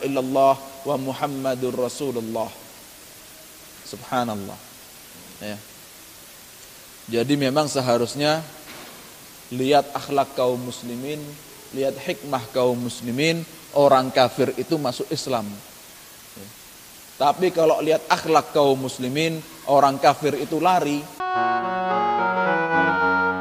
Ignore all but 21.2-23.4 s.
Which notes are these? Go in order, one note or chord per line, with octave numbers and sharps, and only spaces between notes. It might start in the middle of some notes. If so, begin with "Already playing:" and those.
Already playing: F#4
A#2
F#3 F#4
A#2 G#4
F#3 A#4
A#4
E3 B4
F#2
A#4
F#2